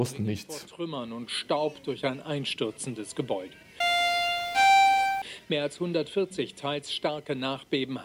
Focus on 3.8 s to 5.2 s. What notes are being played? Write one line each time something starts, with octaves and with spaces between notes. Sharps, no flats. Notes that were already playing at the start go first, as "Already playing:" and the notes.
Already playing: F5
G5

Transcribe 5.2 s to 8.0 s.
Mehr als 140 teils starke Nachbeben